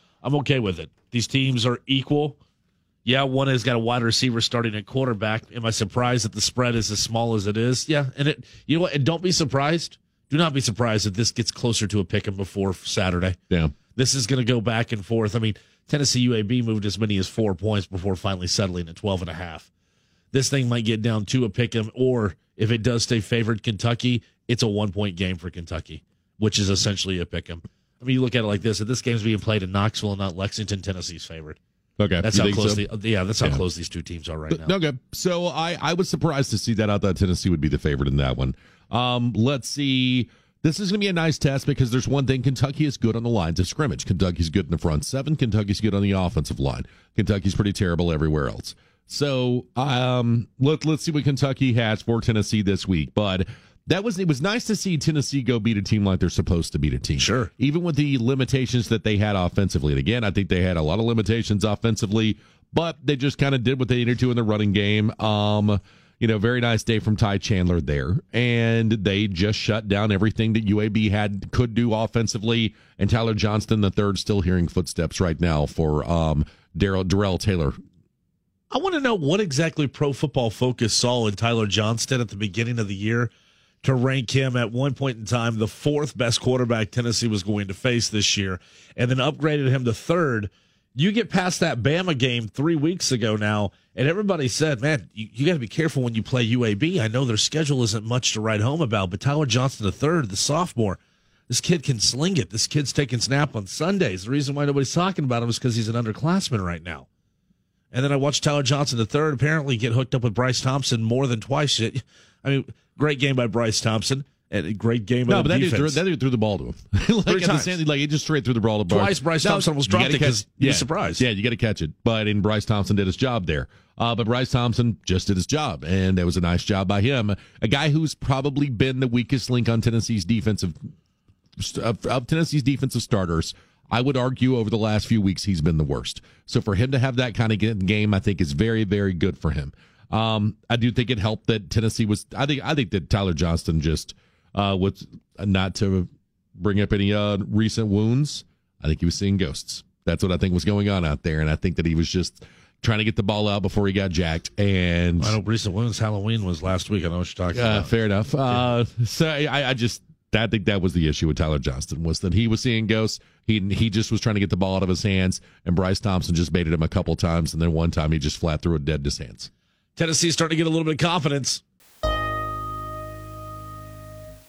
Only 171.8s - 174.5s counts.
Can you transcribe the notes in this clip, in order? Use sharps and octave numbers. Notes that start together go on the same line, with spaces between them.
G#1 D#5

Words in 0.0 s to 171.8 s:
I'm okay with it. These teams are equal. Yeah, one has got a wide receiver starting at quarterback. Am I surprised that the spread is as small as it is? Yeah, and it. You know what? And don't be surprised do not be surprised if this gets closer to a pick before Saturday. Yeah. This is going to go back and forth. I mean, Tennessee UAB moved as many as four points before finally settling at 12 and a half. This thing might get down to a pick 'em, or if it does stay favored Kentucky, it's a one point game for Kentucky, which is essentially a pick 'em. I mean, you look at it like this: if this game's being played in Knoxville and not Lexington, Tennessee's favored. Okay, that's how close. So? The, yeah, that's how yeah. close these two teams are right now. Okay, so I I was surprised to see that. I thought Tennessee would be the favorite in that one. Um, let's see. This is going to be a nice test because there's one thing Kentucky is good on the lines of scrimmage. Kentucky's good in the front seven. Kentucky's good on the offensive line. Kentucky's pretty terrible everywhere else. So um, let let's see what Kentucky has for Tennessee this week. But that was it was nice to see Tennessee go beat a team like they're supposed to beat a team. Sure. Even with the limitations that they had offensively. And again, I think they had a lot of limitations offensively, but they just kind of did what they needed to in the running game. Um, you know, very nice day from Ty Chandler there. And they just shut down everything that UAB had could do offensively. And Tyler Johnston, the third, still hearing footsteps right now for um Darrell Taylor. I want to know what exactly Pro Football Focus saw in Tyler Johnston at the beginning of the year to rank him at one point in time the fourth best quarterback Tennessee was going to face this year, and then upgraded him to third you get past that Bama game three weeks ago now, and everybody said, man, you, you got to be careful when you play UAB. I know their schedule isn't much to write home about, but Tyler Johnston III, the sophomore, This kid can sling it. This kid's taking snap on Sundays. The reason why nobody's talking about him is because he's an underclassman right now. And then I watched Tyler Johnston III apparently get hooked up with Bryce Thompson more than twice. I mean, great game by Bryce Thompson. And a great game. No, but that the dude, threw, that dude threw the ball to him. like, Three times. Sandy, like he just straight threw the ball to Bryce. Twice Bryce Thompson almost dropped gotta it 'cause catch- he yeah. surprised. Yeah, you got to catch it. But in Bryce Thompson did his job there. Uh, but Bryce Thompson just did his job, and it was a nice job by him. A guy who's probably been the weakest link on Tennessee's defensive of, of Tennessee's defensive starters. I would argue over the last few weeks he's been the worst. So for him to have that kind of game, I think is very, very good for him. Um, I do think it helped that Tennessee was. I think I think that Tyler Johnston just uh, was not to bring up any uh, recent wounds. I think he was seeing ghosts. That's what I think was going on out there, and I think that he was just trying to get the ball out before he got jacked. And I know recent women's Halloween was last week. I know what you're talking uh, about. fair enough. Uh, so I, I just I think that was the issue with Tyler Johnston was that he was seeing ghosts. He he just was trying to get the ball out of his hands, and Bryce Thompson just baited him a couple times, and then one time he just flat threw it dead in his hands. Tennessee's starting to get a little bit of confidence.